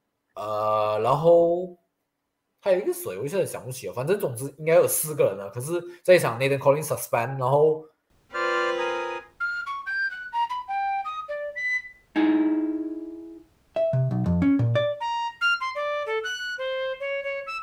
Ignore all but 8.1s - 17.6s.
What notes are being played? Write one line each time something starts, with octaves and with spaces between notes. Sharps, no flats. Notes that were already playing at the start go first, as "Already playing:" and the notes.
C4 F4 B4 C5 D5 F6
A#4 G#5 D#6
F6
C#6
G6
F#6
A#5
B5
G5
D#6
D5
B6
D#4 E4 G#4
E5
C3
B1
F2
C#4
A#2
D5
A#5
F6
C6
D5
A4
F#6
C5
C#5
C#5
E6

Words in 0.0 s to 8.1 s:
呃，然后还有一个谁，我一下子想不起了。反正总之应该有四个人了。可是这一场 Nathan Collins suspend，然后